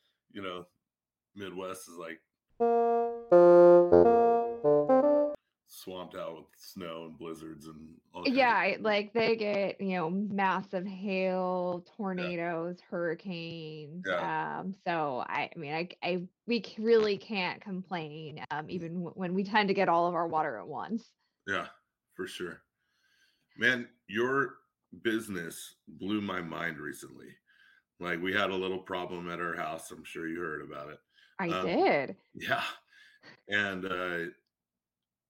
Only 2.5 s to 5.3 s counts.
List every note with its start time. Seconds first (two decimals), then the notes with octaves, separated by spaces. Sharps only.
2.60 A#3
3.31 F3
3.92 F2
4.05 A#3
4.64 D3
4.89 C4
5.02 D4